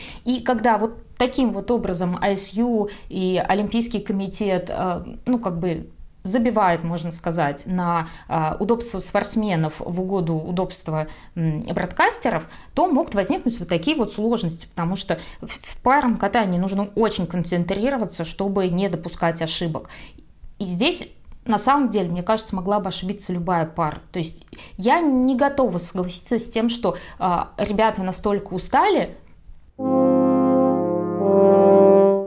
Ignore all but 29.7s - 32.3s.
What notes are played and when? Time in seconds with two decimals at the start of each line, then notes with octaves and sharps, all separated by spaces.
29.81 G#2 F3 C4
31.20 G3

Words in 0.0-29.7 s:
И когда вот таким вот образом ISU и Олимпийский комитет, а, ну, как бы забивает, можно сказать, на а, удобство спортсменов в угоду удобства бродкастеров, то могут возникнуть вот такие вот сложности, потому что в парном катании нужно очень концентрироваться, чтобы не допускать ошибок. И здесь на самом деле, мне кажется, могла бы ошибиться любая пара. То есть я не готова согласиться с тем, что э, ребята настолько устали,